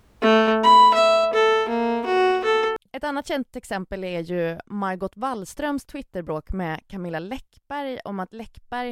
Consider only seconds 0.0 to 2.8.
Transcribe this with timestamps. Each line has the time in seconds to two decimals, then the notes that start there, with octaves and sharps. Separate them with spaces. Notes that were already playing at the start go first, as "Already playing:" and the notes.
0.22 A3
0.64 B5
0.94 E5
1.34 A4
1.69 A#3
2.06 F#4
2.45 A4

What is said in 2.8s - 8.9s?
Ett annat känt exempel är ju Margot Wallströms Twitterbråk med Camilla Läckberg om att Läckberg